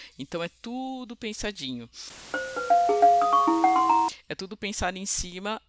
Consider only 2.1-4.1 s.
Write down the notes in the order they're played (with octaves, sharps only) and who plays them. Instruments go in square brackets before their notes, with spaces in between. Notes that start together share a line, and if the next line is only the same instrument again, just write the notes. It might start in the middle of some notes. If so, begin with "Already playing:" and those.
[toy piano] C5
B4
F5
G#4
F5
D#6
C#6
E4
F#5
C6
A#5